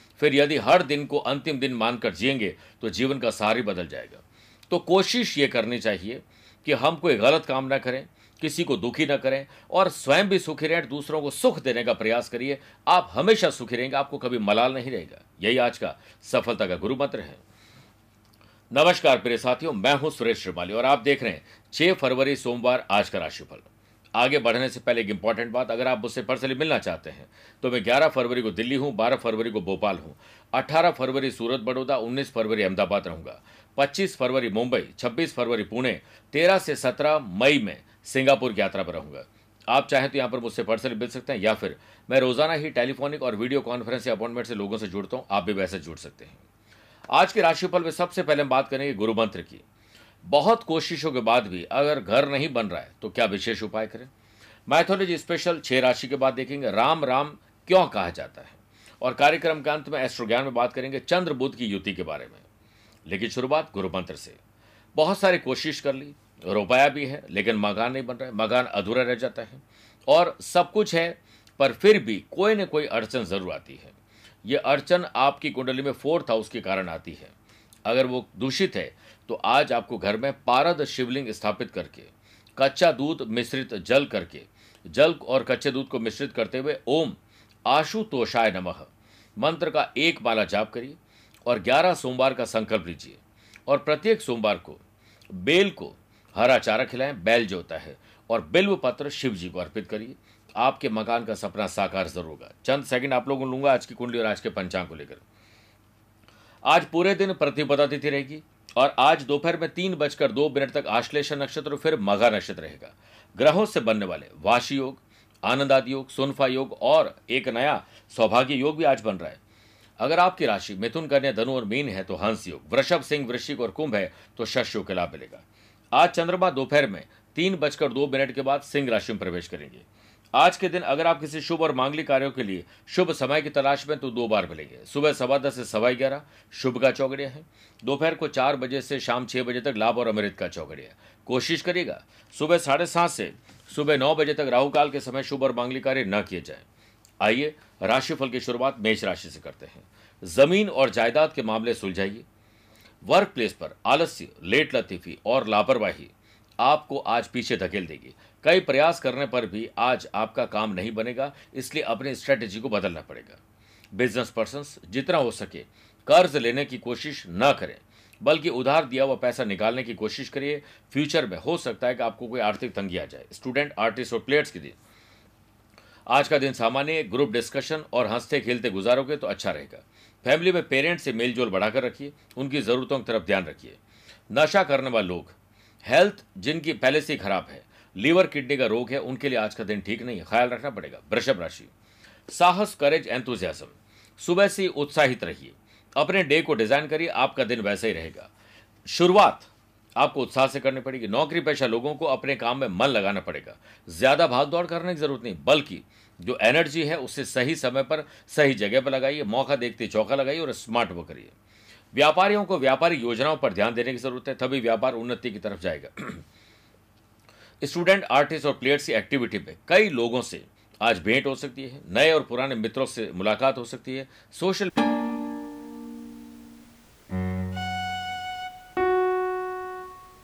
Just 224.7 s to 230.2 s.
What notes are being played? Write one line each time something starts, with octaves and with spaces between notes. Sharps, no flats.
A#3 D4 G#5
F#2
F#5
F#4